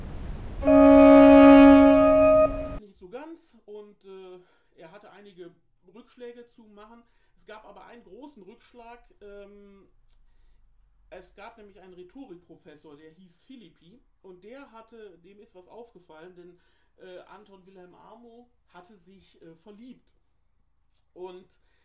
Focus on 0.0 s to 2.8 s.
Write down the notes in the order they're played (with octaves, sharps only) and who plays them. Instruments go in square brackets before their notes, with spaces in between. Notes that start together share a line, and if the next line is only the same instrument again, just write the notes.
[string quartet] C#4 [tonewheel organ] D#5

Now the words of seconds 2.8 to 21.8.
nicht so ganz und äh, er hatte einige Rückschläge zu machen. Es gab aber einen großen Rückschlag. Ähm, es gab nämlich einen Rhetorikprofessor, der hieß Philippi, und der hatte, dem ist was aufgefallen, denn äh, Anton Wilhelm Amo hatte sich äh, verliebt. Und